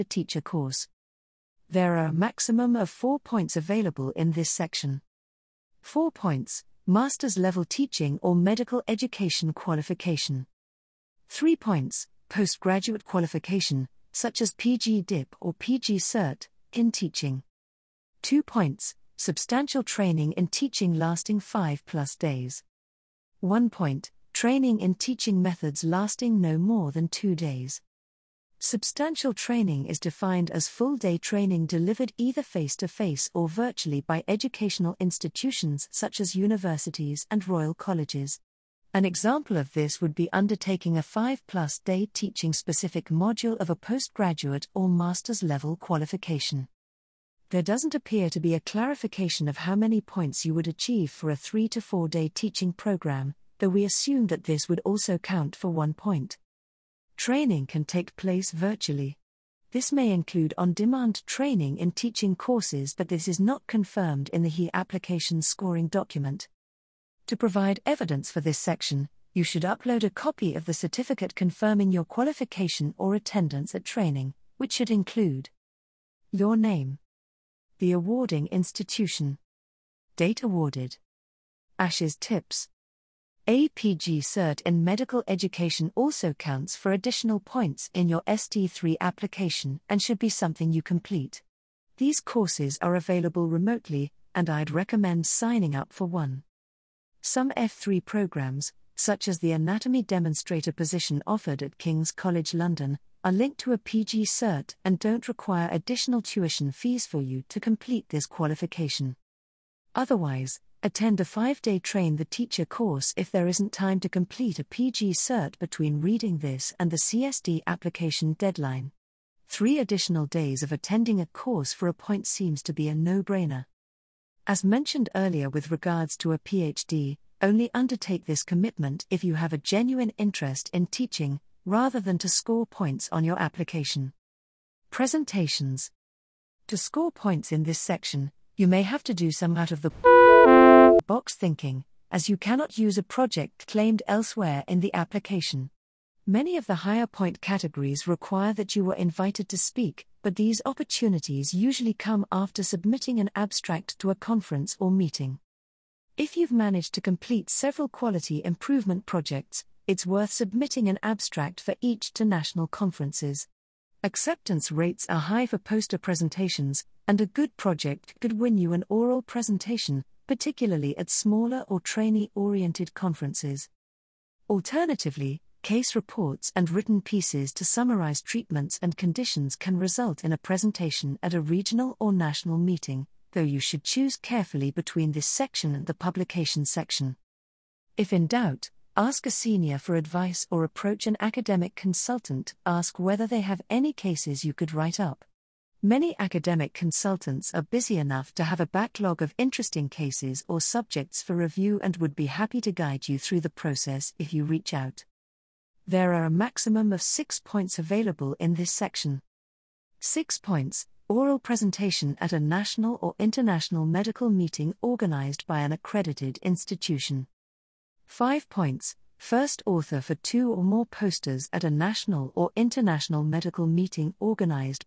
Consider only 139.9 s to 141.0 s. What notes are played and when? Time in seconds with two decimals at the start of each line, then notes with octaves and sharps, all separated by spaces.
140.05 F4 B4
140.26 A4 E5
140.46 C4 F4
140.66 A4 E5